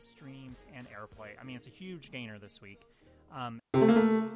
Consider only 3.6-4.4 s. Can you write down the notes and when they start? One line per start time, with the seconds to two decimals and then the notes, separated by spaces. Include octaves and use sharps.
3.74 C3
3.81 A3
3.88 A#3
3.96 A3